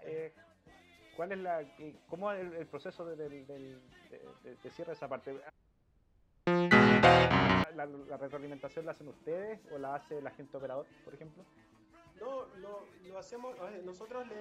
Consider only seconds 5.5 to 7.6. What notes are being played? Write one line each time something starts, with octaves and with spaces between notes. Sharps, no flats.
F3
A1 B2 G#3 F#6 B6
E2 B2 C5 D#5 F5 F#5
C2 F#2
B1 F#2